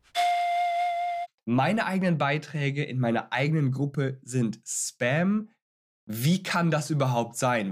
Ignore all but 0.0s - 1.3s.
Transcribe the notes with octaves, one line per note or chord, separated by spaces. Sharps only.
F5